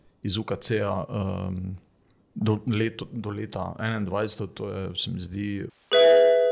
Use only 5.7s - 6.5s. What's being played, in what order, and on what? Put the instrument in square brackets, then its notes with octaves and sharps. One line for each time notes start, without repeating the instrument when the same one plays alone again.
[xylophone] G#4 B4 E5